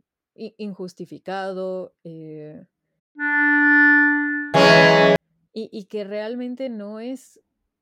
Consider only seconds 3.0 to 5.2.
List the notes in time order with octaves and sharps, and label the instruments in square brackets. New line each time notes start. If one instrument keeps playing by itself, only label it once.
[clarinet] D4
[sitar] E3 G#3 C#4 [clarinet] F#3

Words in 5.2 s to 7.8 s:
y, que realmente no es